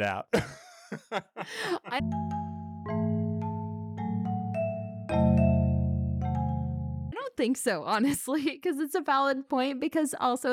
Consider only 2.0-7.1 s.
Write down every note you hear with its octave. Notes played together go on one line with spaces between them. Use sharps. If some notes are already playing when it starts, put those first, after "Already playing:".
Already playing: F#2 E3 A3
G#5
G#5
G#2 E3 A3
A5
A2 F#3 A3 G#5
F#5
E5
E2 C3 F#3 A3 D#5
E5
C3 D#3 A3 F#5
G#5
G#5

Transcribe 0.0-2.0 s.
out. I